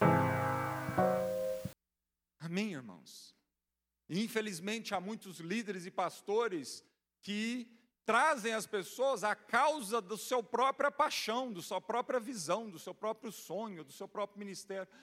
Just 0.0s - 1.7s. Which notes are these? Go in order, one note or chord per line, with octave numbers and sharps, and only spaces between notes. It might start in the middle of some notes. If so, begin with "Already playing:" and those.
G#1 C3 E3 G#3 G#5 A5
F#3 F#4 C5 D#5